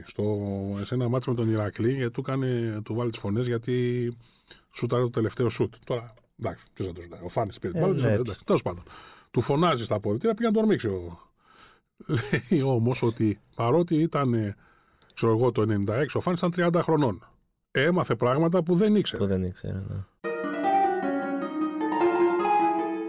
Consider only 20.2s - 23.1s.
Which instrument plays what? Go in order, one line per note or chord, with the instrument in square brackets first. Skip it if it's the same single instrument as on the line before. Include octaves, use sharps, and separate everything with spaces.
[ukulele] A#4 D#5
D4
E5
G4
F#4
C#4
C#4
D#4
D#4
A4
A#5
F4 A5
F4 A#5
A5
G#4
G#5
E4
A4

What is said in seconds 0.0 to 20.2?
Στο, σε ένα μάτσο με τον Ηρακλή, γιατί του, κάνε, του βάλει τις φωνές γιατί σούταρε το τελευταίο σουτ. Τώρα, εντάξει, ποιος θα το σουτάρει. Ο Φάνης πήρε την Ε, μπάλα, δεν ναι. σουτάρει, εντάξει, τέλος πάντων. Του φωνάζει στα αποδητήρια, πήγε να το ορμήξει. Ο... Λέει όμως ότι παρότι ήταν, ε, ξέρω εγώ, το 96, ο Φάνης ήταν 30 χρονών. Έμαθε πράγματα που δεν ήξερε. Που δεν ήξερα. Ναι.